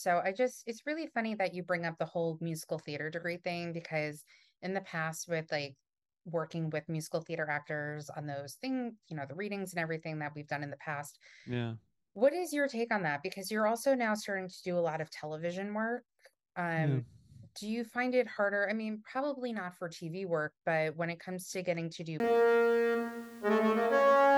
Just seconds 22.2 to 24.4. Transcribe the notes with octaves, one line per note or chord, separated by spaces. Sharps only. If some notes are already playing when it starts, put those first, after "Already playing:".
Already playing: A#3
G#3
A3
A3
A#3
C#4